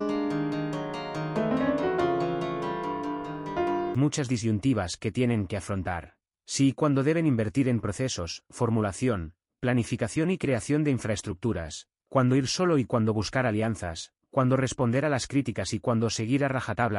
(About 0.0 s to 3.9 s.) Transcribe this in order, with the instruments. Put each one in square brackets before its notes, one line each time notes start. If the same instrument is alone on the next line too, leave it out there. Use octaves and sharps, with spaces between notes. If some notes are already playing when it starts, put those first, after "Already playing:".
Already playing: [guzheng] G3 D4 [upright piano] G#3
[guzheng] A#3
D#3
D#3
F#3
A#3
D#3
[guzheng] E3 [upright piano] A3
[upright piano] C4
[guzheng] A3 [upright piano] C#4
[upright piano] D4
[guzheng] F2 [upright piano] F#4
[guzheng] C#3 [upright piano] F4
[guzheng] E3
A3
G3
G2
G2
D#3
G3
[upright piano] F4
[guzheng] G2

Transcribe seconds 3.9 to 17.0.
muchas disyuntivas que tienen que afrontar. Si y cuándo deben invertir en procesos, formulación, planificación y creación de infraestructuras, cuándo ir solo y cuándo buscar alianzas, cuándo responder a las críticas y cuándo seguir a rajatabla